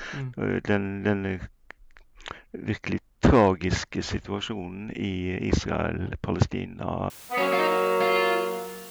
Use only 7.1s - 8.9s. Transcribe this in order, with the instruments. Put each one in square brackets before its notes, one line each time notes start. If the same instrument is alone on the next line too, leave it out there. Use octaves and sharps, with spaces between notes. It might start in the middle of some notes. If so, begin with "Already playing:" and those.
[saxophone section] B3
[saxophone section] F#3 A#3 [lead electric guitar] C#4
[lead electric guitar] F4
D#4
F4